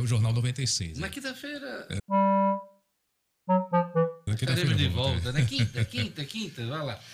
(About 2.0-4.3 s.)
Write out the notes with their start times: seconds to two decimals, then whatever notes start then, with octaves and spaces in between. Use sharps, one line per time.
2.11 G3
3.49 F#3
3.73 F3
3.95 E3